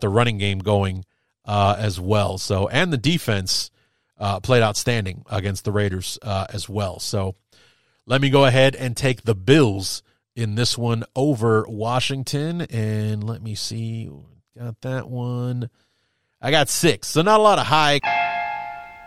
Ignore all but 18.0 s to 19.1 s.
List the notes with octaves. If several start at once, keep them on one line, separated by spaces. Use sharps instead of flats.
F5 G#5 A5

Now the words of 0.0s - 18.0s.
the running game going as well. So and the defense uh, played outstanding against the Raiders uh, as well. So let me go ahead and take the Bills in this one over Washington. And let me see. Got that one. I got six. So not a lot of high